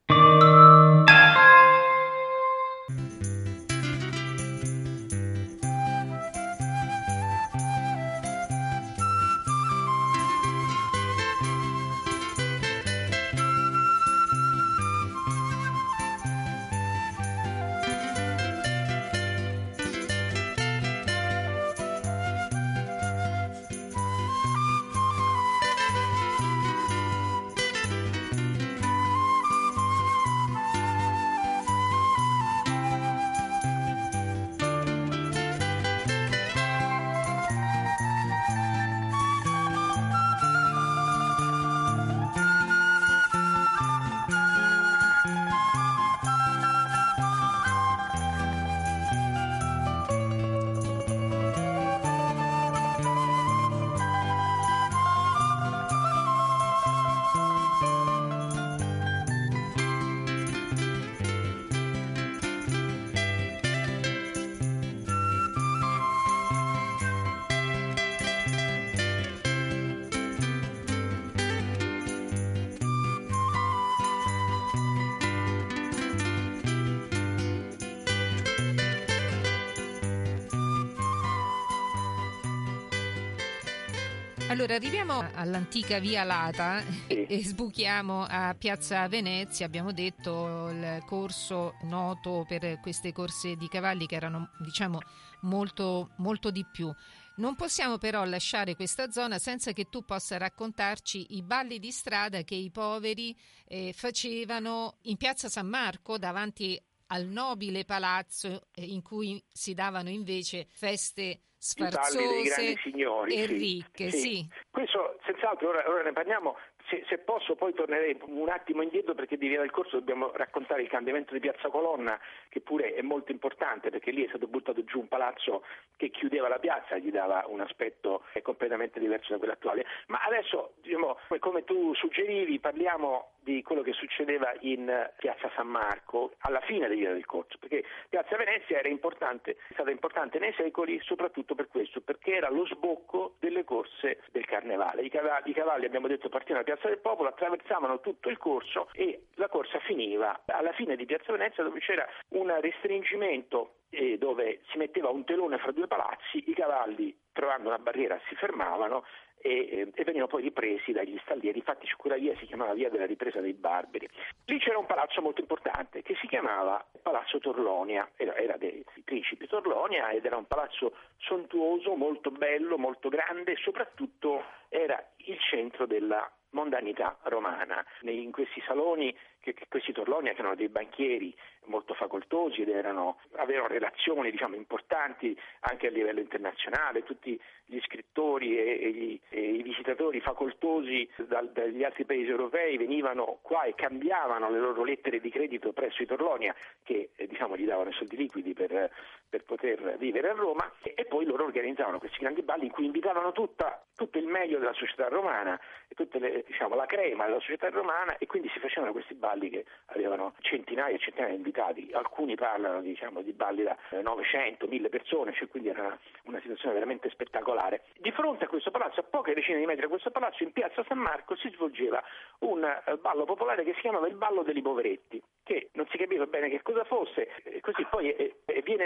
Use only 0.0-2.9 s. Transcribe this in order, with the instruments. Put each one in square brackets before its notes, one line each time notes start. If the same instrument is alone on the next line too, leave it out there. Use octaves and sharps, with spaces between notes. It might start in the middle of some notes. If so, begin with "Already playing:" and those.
[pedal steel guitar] D#3 D5
[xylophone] E6
[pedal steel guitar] F5 G5 A5 [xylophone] G#6 D#7
[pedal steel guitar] C5